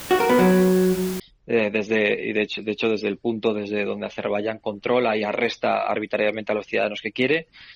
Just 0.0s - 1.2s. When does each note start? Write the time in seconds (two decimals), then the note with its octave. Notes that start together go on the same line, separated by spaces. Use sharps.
0.11 F#4
0.20 A#4
0.29 B3
0.39 F#3